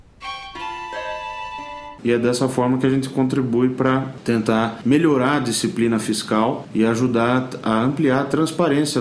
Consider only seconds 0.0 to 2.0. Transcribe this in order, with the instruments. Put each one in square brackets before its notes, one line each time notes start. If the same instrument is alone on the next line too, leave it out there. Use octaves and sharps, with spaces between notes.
[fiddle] G5 C#6
[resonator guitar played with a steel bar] F4 [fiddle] A5 B5
[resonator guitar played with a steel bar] C5 C#5 D#5
D4